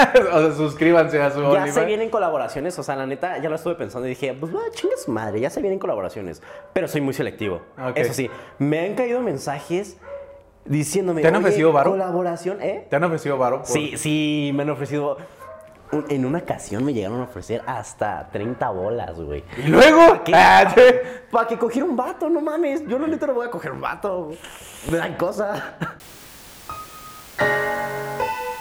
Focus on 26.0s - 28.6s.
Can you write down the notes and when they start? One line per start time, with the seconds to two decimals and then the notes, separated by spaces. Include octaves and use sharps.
26.69 D#6
27.39 F#1 G#4 D5 F6 A#6 B6
28.20 B4 A5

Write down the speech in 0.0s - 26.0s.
o sea, suscríbanse a su Ya se vienen colaboraciones, o sea, la neta, ya lo estuve pensando y dije, pues, chingue su madre, ya se vienen colaboraciones. Pero soy muy selectivo. Ok. Eso sí, me han caído mensajes diciéndome. ¿Te han "Oye, ofrecido varo? Colaboración, ¿eh? ¿Te han ofrecido varo? por- Sí, sí, me han ofrecido. Un- En una ocasión me llegaron a ofrecer hasta 30 bolas, güey. ¿Y luego? ¿Para qué? Ah, sí. Para que cogiera un vato, no mames. Yo la neta no voy a coger un vato. Me dan cosa.